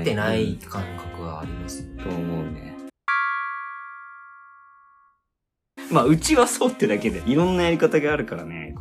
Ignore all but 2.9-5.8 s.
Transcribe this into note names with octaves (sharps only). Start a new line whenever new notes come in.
C#6 D6 F6 G#6 B6 D7